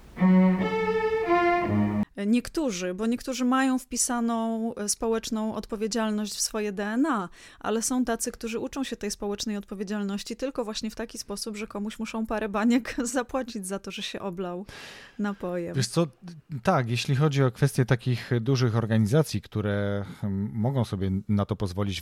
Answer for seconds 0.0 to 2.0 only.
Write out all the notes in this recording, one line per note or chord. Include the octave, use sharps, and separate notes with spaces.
F#3
A4
F4
G#2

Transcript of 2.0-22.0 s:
Niektórzy, bo niektórzy mają wpisaną e, społeczną odpowiedzialność w swoje DNA, ale są tacy, którzy uczą się tej społecznej odpowiedzialności tylko właśnie w taki sposób, że komuś muszą parę baniek zapłacić za to, że się oblał napojem. Wiesz co, tak, jeśli chodzi o kwestie takich dużych organizacji, które hmm, mogą sobie na to pozwolić,